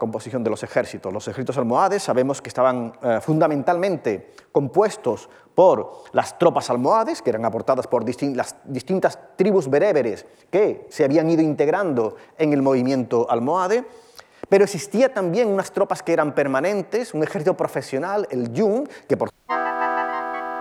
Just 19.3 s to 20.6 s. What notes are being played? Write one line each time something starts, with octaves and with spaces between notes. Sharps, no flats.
B3 E4 G4 A#5 C6
A5 B5
A5 B5
A5 B5
B5
A#5 C6
B5 C#6